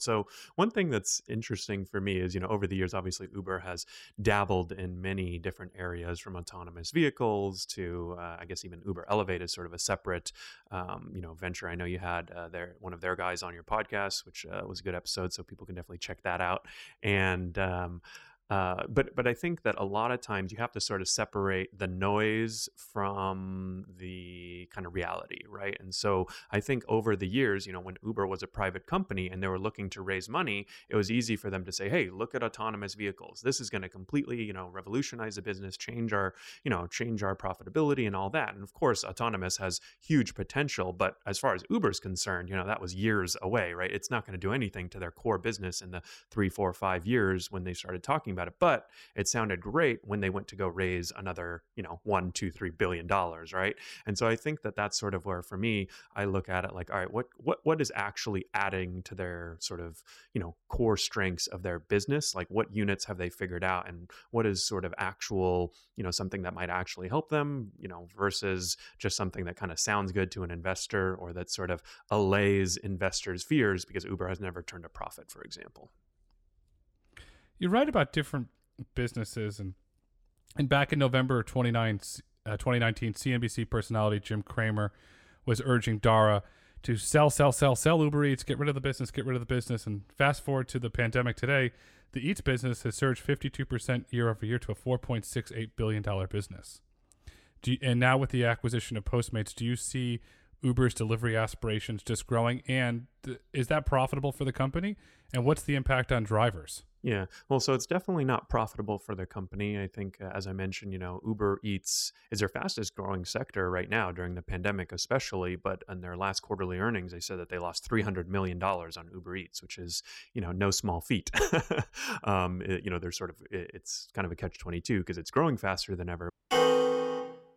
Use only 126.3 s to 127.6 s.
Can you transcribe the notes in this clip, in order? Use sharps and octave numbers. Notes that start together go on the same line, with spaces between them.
D#3 E3 A3 C4 D#4 F#4